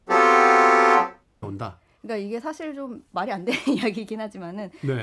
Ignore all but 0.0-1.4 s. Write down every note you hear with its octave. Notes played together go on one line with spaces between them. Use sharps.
F#3 B3 C4 F4 G4 A4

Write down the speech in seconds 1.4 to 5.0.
온다. 그러니까 이게 사실 좀 말이 안 되는 이야기이긴 하지만은 네.